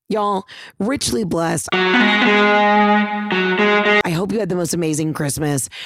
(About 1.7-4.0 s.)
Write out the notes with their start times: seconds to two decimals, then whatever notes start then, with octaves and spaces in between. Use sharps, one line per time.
1.73 F#3
1.94 B3
2.00 G#3
2.22 B3
2.26 G#3
3.32 F#3
3.59 G#3
3.85 G#3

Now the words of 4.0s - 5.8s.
I hope you had the most amazing Christmas.